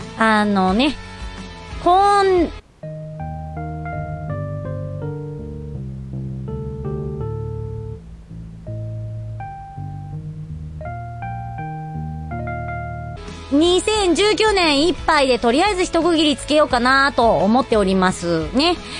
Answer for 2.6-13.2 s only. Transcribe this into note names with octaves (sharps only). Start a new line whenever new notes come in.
D#3 D#5
D#2 G5
D#3 F5
F5
G1 D#5
G1 D5
G1 C5
D3 A#4
D2
C2
C2
D2 A4
D2 G4
A2 A4
A#1
A1
A1
A2 D#5
A#1
G1 G5
G1
D#3
D#2
D#5
A#2 F5
A#1 G5
D#3 G5
D#2
A#2 F5
D#5
F5
F5